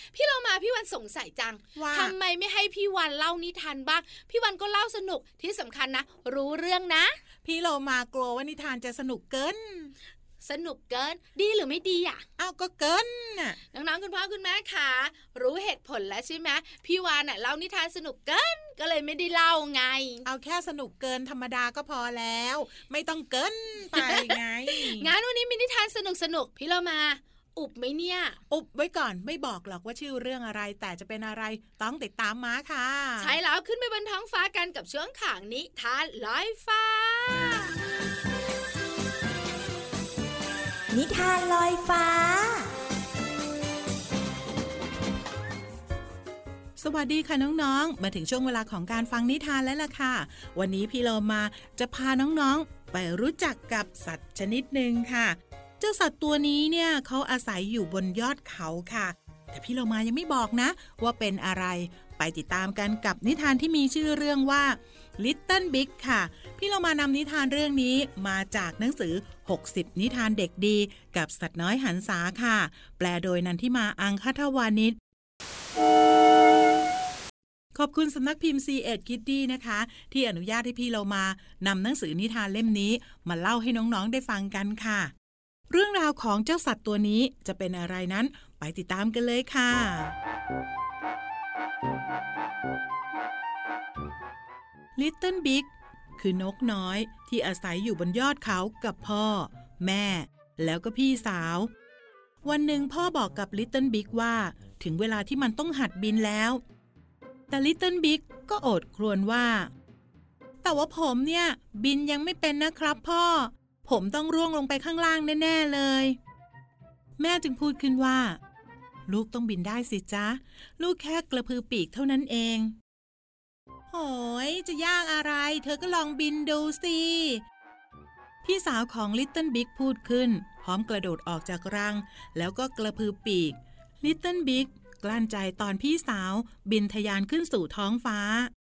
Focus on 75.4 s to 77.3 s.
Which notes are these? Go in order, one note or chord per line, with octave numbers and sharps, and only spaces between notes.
D#4 A4 F#5